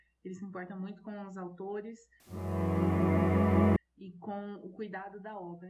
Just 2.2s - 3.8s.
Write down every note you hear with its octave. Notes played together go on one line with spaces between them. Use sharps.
F#2 E3 G#3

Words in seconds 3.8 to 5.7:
e com o cuidado da obra.